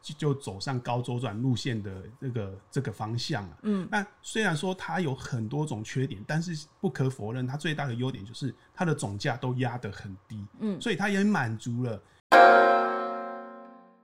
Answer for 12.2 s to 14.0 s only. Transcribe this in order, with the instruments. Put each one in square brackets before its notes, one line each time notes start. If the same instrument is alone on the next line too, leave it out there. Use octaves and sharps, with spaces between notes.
[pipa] F#3 A#3 C4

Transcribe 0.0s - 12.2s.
就走上高周转路线的这个这个方向啊。嗯，那虽然说它有很多种缺点，但是不可否认，它最大的优点就是它的总价都压得很低。嗯，所以它也满足了。